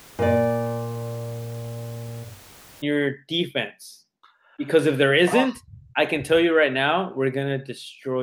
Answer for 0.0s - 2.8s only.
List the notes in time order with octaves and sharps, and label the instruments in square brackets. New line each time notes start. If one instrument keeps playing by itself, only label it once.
[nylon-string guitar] A#2 D5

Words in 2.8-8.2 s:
your defense? Because if there isn't, I can tell you right now, we're going to destroy